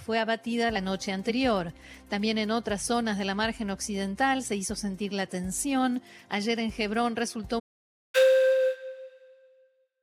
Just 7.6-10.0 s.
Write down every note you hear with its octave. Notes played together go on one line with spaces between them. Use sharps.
C5